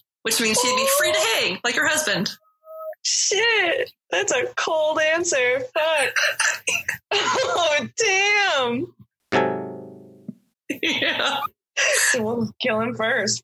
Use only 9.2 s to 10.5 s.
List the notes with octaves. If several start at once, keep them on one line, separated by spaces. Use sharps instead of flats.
G#2 C3 F#3 A4 G#5